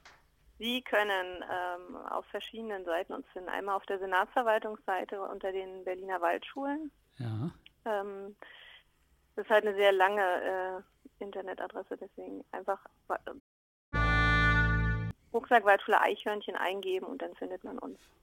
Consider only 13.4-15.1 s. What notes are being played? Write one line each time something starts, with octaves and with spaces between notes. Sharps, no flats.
A1 D4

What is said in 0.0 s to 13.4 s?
Sie können ähm, auf verschiedenen Seiten uns finden. Einmal auf der Senatsverwaltungsseite unter den Berliner Waldschulen. Ja. Ähm, das ist halt eine sehr lange äh, Internetadresse, deswegen einfach Wa-